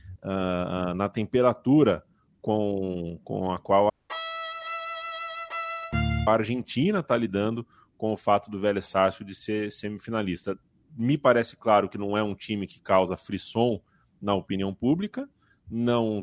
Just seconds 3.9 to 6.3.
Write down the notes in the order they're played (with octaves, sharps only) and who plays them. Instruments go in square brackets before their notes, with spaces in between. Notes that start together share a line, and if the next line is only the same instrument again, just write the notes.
[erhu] E5
E5
E5
[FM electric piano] D2 A2 [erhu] F5